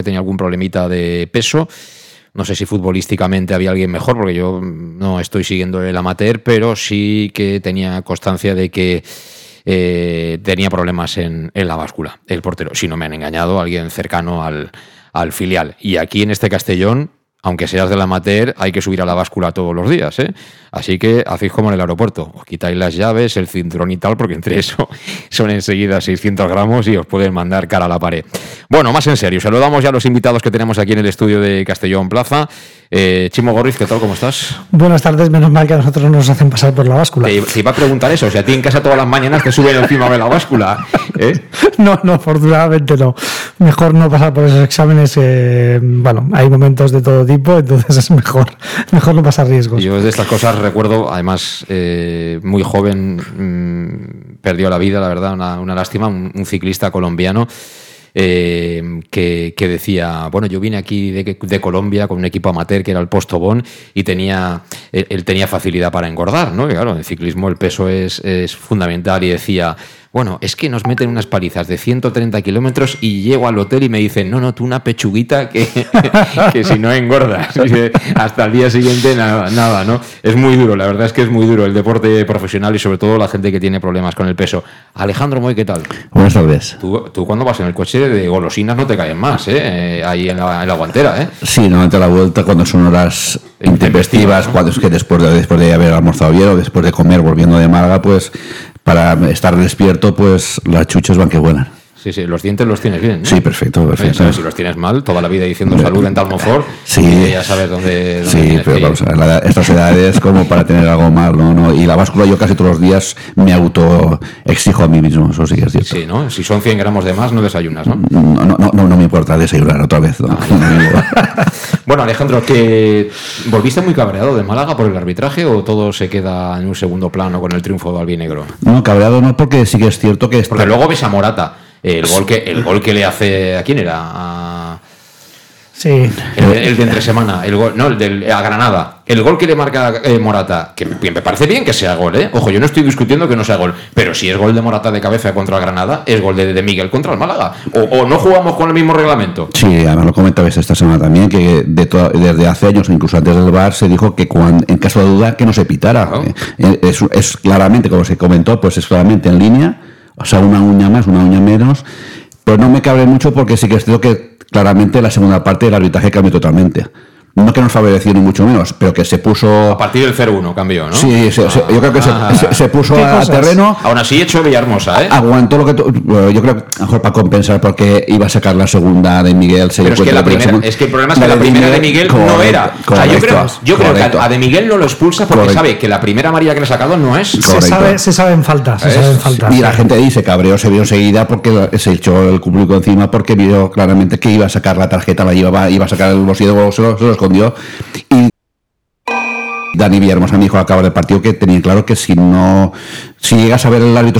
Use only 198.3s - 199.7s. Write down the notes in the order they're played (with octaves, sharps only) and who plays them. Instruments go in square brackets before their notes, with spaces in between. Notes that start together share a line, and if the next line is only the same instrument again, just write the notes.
[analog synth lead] A#3 [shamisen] G5 B5 [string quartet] D6 [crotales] D#7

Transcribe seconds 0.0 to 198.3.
tenía algún problemita de peso. No sé si futbolísticamente había alguien mejor, porque yo no estoy siguiendo el amateur, pero sí que tenía constancia de que eh, tenía problemas en, la báscula, el portero. Si no me han engañado, alguien cercano al filial. Y aquí en este Castellón, aunque seas del amateur, hay que subir a la báscula todos los días. ¿eh? Así que hacéis como en el aeropuerto, os quitáis las llaves, el cinturón y tal, porque entre eso son enseguida 600 gramos y os pueden mandar cara a la pared. Bueno, más en serio, saludamos ya a los invitados que tenemos aquí en el estudio de Castellón Plaza. Eh, Chimo Gorriz, ¿qué tal? ¿Cómo estás? Buenas tardes, menos mal que a nosotros nos hacen pasar por la báscula. Te, iba a preguntar eso, o sea, a ti en casa todas las mañanas te suben encima de la báscula. ¿eh? No, no, afortunadamente no. Mejor no pasar por esos exámenes. Eh, bueno, hay momentos de todo tipo, entonces es mejor, mejor no pasar riesgos. Yo de estas cosas recuerdo, además, eh, muy joven, mm, perdió la vida, la verdad, una, lástima, un ciclista colombiano. Eh, que, decía, bueno, yo vine aquí de, Colombia con un equipo amateur que era el Postobón y tenía, él, tenía facilidad para engordar, ¿no? claro, en el ciclismo el peso es, es fundamental y decía, bueno, es que nos meten unas palizas de 130 kilómetros y llego al hotel y me dicen, no, no, tú una pechuguita que, que si no engordas. hasta el día siguiente nada, nada, ¿no? Es muy duro, la verdad es que es muy duro el deporte profesional y sobre todo la gente que tiene problemas con el peso. Alejandro Moy, ¿qué tal? Buenas tardes. Tú, tú cuando vas en el coche de golosinas no te caen más, ¿eh? Ahí en la, en la guantera, ¿eh? Sí, normalmente a la vuelta cuando son horas intempestivas, cuando es que después de, después de haber almorzado bien o después de comer volviendo de Málaga, pues para estar despierto, pues las chuchas van que buenas. Sí, sí, los dientes los tienes bien. Sí, perfecto, perfecto. si los tienes mal, toda la vida diciendo salud en Talmofor, sí, ya sabes dónde. sí, pero vamos a ver, estas edades como para tener algo mal, ¿no? ¿no? Y la báscula yo casi todos los días me auto exijo a mí mismo, eso sí que es cierto. Sí, ¿no? Si son 100 gramos de más, no desayunas, ¿no? No, no, no, no, me importa desayunar otra vez. ¿no? Ah, bueno, Alejandro, que ¿volviste muy cabreado de Málaga por el arbitraje o todo se queda en un segundo plano con el triunfo de Albinegro? No, cabreado no, porque sí que es cierto que... Porque luego ves a Morata el gol que, el gol que le hace. ¿A quién era? A, Sí. El, de entre semana, el gol, no, el de a Granada. El gol que le marca eh, Morata, que me parece bien que sea gol, ¿eh? Ojo, yo no estoy discutiendo que no sea gol, pero si es gol de Morata de cabeza contra Granada, es gol de, de Miguel contra el Málaga. O, no jugamos con el mismo reglamento. Sí, además lo comentabas esta semana también, que desde hace años, incluso antes del VAR, se dijo que cuando, en caso de duda que no se pitara. Eh, es, es claramente, como se comentó, pues es claramente en línea o sea, una uña más, una uña menos. Pero no me cabe mucho porque sí que es cierto que claramente la segunda parte del arbitraje cambió totalmente no que nos favoreció ni mucho menos, pero que se puso... A partir del 0-1 cambió, ¿no? Sí, yo creo que se, ah. puso a, terreno... Aún así hecho Villahermosa, ¿eh? Aguantó lo que... yo creo que mejor para compensar porque iba a sacar la segunda de Miguel. pero es que, la primera, es que el problema es que la, primera de Miguel no era. o sea, yo creo, yo creo que a de Miguel no lo expulsa porque sabe que la primera María que le ha sacado no es... Se sabe, se sabe en falta. Se sabe en falta. Y la gente ahí se cabreó, se vio enseguida porque se echó el público encima porque vio claramente que iba a sacar la tarjeta, la llevaba, iba a sacar el bolsillo, se lo, se lo y